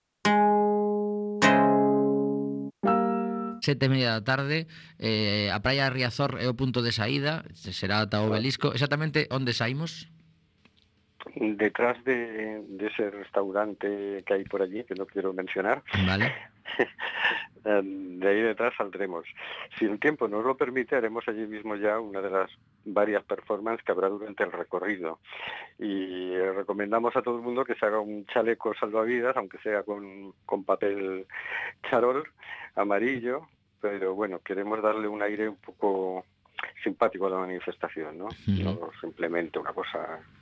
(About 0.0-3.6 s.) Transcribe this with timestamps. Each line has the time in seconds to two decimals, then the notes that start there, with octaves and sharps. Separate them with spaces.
0.25 G#3
1.42 C#3 G#3 C5 D#5 E5
2.83 G3 A#3 E6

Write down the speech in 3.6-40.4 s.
sete e media da tarde eh, a Praia Riazor é o punto de saída será ata o obelisco exactamente onde saímos? Detrás de, de ese restaurante que hay por allí, que no quiero mencionar, Vale. Eh, De ahí detrás saldremos. Si el tiempo nos lo permite, haremos allí mismo ya una de las varias performances que habrá durante el recorrido. Y recomendamos a todo el mundo que se haga un chaleco salvavidas, aunque sea con, con papel charol amarillo, pero bueno, queremos darle un aire un poco simpático a la manifestación, ¿no? No simplemente una cosa